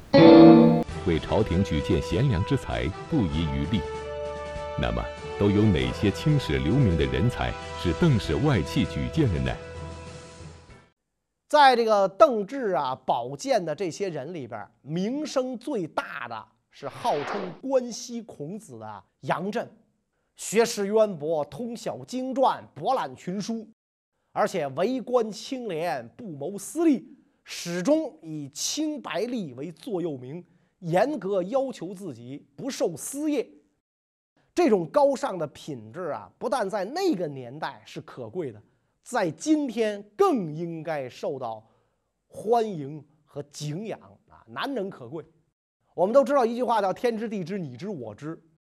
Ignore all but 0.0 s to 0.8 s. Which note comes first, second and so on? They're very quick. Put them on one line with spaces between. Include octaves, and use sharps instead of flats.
C#4 E3 D4 A#3